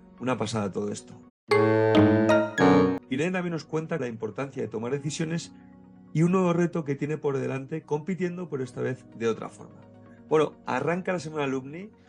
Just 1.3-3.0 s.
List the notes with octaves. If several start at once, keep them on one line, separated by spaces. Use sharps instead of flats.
A2 G#4 C#6 C7
G#2 G#3 D#4
D#5 A#5 F6
F#2 B2 D3 G#6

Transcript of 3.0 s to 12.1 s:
Irene también nos cuenta la importancia de tomar decisiones y un nuevo reto que tiene por delante compitiendo, pero esta vez de otra forma. Bueno, arranca la semana alumni,